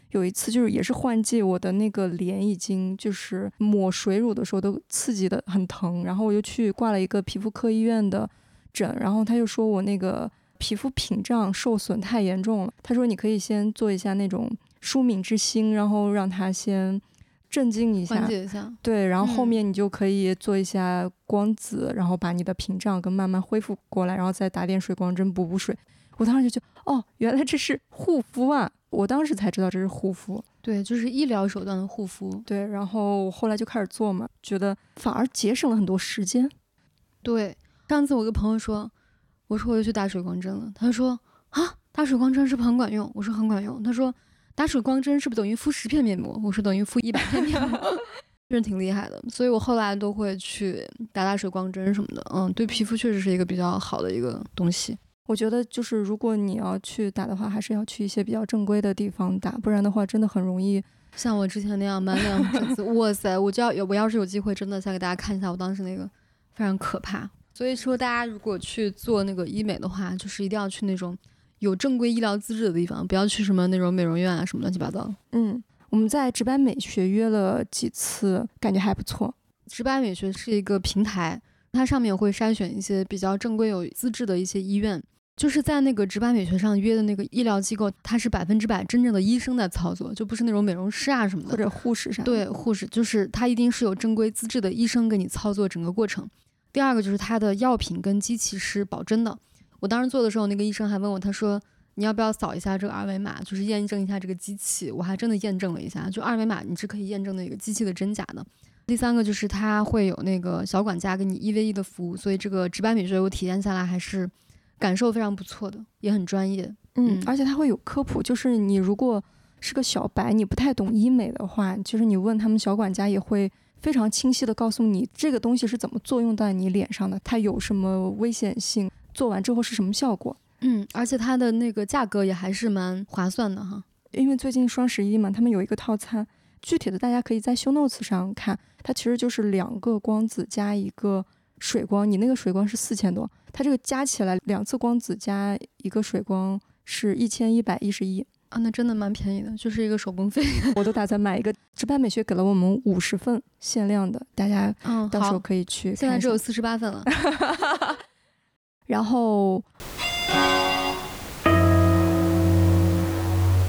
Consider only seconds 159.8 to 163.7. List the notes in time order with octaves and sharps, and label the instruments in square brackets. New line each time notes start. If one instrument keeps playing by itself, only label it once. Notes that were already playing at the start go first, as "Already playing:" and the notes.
[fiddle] F5
[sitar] F#2 A#2 F#4
[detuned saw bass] F#2 [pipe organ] F3 [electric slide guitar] E4 D#5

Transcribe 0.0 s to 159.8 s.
有一次就是也是换季，我的那个脸已经就是抹水乳的时候都刺激的很疼，然后我就去挂了一个皮肤科医院的诊，然后他就说我那个。皮肤屏障受损太严重了，他说你可以先做一下那种舒敏之星，然后让它先镇静一下，缓解一下。对，然后后面你就可以做一下光子，然后把你的屏障跟慢慢恢复过来，然后再打点水光针补补水。我当时就觉得，哦，原来这是护肤啊！我当时才知道这是护肤，对，就是医疗手段的护肤。对，然后后来就开始做嘛，觉得反而节省了很多时间。对，上次我跟朋友说。我说我又去打水光针了。他说啊，打水光针是不是很管用？我说很管用。他说打水光针是不是等于敷十片面膜？我说等于敷一百片面膜，确实挺厉害的。所以我后来都会去打打水光针什么的。嗯，对皮肤确实是一个比较好的一个东西。我觉得就是如果你要去打的话，还是要去一些比较正规的地方打，不然的话真的很容易像我之前那样满脸疹子。哇塞，我就要有我要是有机会，真的再给大家看一下我当时那个非常可怕。所以说，大家如果去做那个医美的话，就是一定要去那种有正规医疗资质的地方，不要去什么那种美容院啊，什么乱七八糟。嗯，我们在直白美学约了几次，感觉还不错。直白美学是一个平台，它上面会筛选一些比较正规有资质的一些医院。就是在那个直白美学上约的那个医疗机构，它是百分之百真正的医生在操作，就不是那种美容师啊什么的，或者护士啥。对，护士就是他一定是有正规资质的医生给你操作整个过程。第二个就是它的药品跟机器是保真的。我当时做的时候，那个医生还问我，他说你要不要扫一下这个二维码，就是验证一下这个机器。我还真的验证了一下，就二维码你是可以验证那个机器的真假的。第三个就是它会有那个小管家给你一 v 一的服务，所以这个直白美学我体验下来还是 感受非常不错的，也很专业。嗯，而且它会有科普，就是你如果是个小白，你不太懂医美的话，就是你问他们小管家也会。非常清晰的告诉你这个东西是怎么作用在你脸上的，它有什么危险性，做完之后是什么效果。嗯，而且它的那个价格也还是蛮划算的哈。因为最近双十一嘛，他们有一个套餐，具体的大家可以在修 notes 上看，它其实就是两个光子加一个 水光，你那个水光是四千多，它这个加起来两次光子加一个水光是一千一百一十一。啊，那真的蛮便宜的，就是一个手工费。我都打算买一个。直拍美学给了我们五十份限量的，大家到时候可以去。现在只有四十八份了。然后